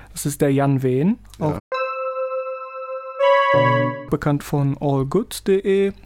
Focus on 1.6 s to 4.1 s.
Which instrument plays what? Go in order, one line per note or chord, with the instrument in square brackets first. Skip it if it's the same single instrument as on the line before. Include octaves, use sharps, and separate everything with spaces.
[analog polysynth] C5 E6
[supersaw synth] C#5 B5
[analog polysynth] B2 D3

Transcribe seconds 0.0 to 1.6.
Das ist der Jan Wehn, auch Ja.